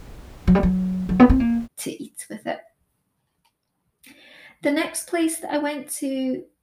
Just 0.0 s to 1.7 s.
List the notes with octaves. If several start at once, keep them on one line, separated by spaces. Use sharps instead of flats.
F#3
G3
F#3
F#3
B3
C4
A#3